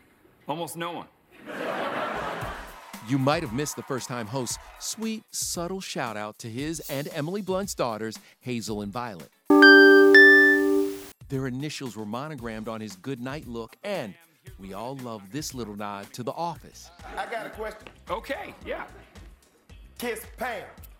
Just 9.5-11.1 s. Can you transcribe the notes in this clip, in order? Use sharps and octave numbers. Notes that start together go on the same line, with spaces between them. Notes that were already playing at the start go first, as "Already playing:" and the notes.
Already playing: D4 G4
G6
A6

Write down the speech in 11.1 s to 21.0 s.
Their initials were monogrammed on his goodnight look, and we all love this little nod to The Office. I got a question. Okay, yeah. Kiss Pam.